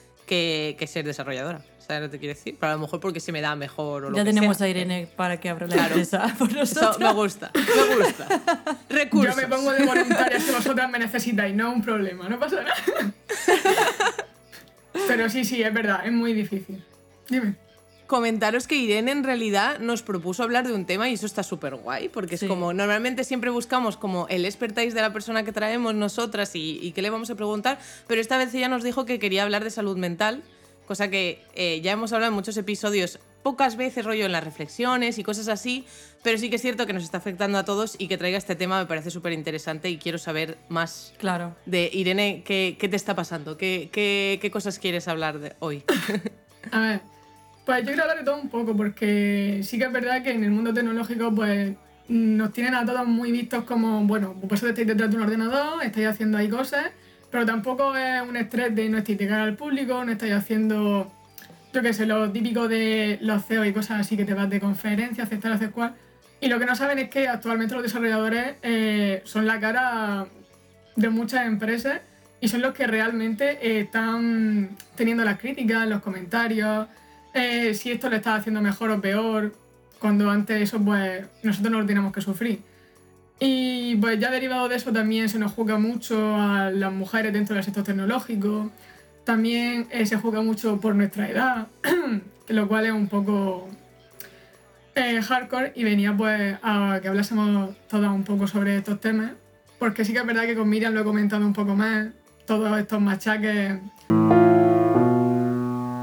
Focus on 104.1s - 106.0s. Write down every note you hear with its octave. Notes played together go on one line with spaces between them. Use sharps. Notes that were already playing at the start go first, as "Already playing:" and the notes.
Already playing: A2 E3
F4
B2